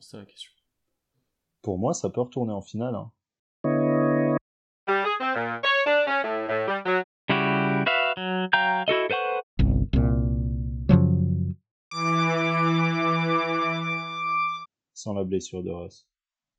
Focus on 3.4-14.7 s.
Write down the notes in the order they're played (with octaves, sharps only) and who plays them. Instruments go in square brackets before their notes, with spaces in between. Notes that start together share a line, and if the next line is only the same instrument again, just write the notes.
[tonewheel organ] D3 B3 E4 C#5 D#5
[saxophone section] G3
G#4
C4
A#2
C#5
D4
C#4
A2
A2
G3
F#3
[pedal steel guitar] C#3 G3 E4 F#4 G4
F#4 B4 E5 F5
F#3
F#3 F5 G5 A#5 G6
E4 F#4 A4 D#5
A4 B4 C5 F#5 C#6
[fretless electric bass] G1 C2
C2 A#2
F#2 C#3 F3 F#3
[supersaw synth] E3 [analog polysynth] D6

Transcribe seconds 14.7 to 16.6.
sans la blessure de Russ.